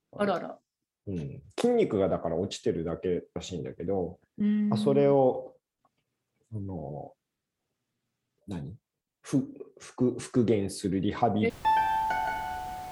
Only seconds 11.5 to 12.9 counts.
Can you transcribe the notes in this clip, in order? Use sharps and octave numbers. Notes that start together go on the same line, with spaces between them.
A5
G5
F#5
F#5